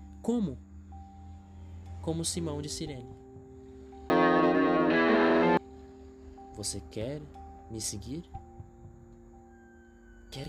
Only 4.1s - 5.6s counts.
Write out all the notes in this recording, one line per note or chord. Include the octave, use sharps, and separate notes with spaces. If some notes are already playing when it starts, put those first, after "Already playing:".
Already playing: F2 D#3
F2
F#2
F2
F2
E2 E3
A3
G#3
G3
F#3
F3